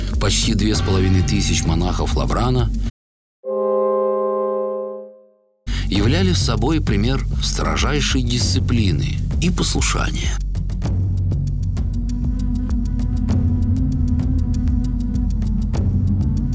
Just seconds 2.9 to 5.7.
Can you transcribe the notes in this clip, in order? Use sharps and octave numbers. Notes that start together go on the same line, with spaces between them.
G#3 G4 C5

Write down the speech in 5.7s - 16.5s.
являли собой пример строжайшей дисциплины и послушания–